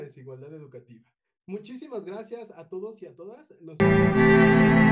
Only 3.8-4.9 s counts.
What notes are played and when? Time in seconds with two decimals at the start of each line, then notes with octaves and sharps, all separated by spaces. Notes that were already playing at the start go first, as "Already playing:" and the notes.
Already playing: A2 E3 G3 G4
4.14 C3 E3 A3 G4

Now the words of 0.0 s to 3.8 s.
desigualdad educativa. Muchísimas gracias a todos y a todas. Nos